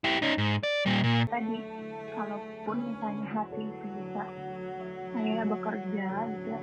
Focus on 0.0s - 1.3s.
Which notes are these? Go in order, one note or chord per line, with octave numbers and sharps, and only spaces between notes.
E4 G4
C#4 D#4
G#2
D5
A#2 G3
A#2